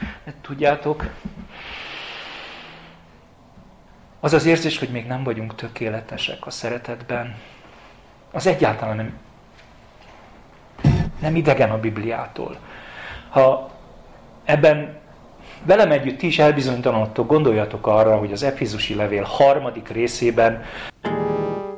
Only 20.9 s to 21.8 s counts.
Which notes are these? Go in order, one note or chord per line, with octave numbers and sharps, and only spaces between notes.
D#2 A#2 E3 G3 G#3 G#4 A4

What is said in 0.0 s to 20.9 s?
De tudjátok, az az érzés, hogy még nem vagyunk tökéletesek a szeretetben, az egyáltalán nem, nem idegen a Bibliától. Ha ebben velem együtt ti is elbizonytalanodtok, gondoljatok arra, hogy az Efizusi levél harmadik részében